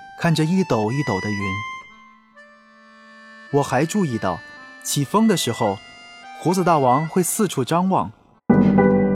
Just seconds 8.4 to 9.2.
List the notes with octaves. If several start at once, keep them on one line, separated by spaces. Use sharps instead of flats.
G1 F#2 D#3 G3 B3 G4 B4
G4 B4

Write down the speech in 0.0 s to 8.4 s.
看着一抖一抖的云。我还注意到，起风的时候，胡子大王会四处张望，